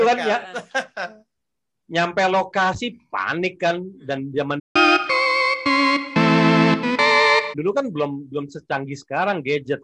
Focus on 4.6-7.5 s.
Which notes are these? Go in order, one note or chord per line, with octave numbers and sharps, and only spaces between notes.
D#4 F4 G5 D#6
C5 C#6
C#4 C6
E3 A3 C4
B3
A4 D5 A#5 C6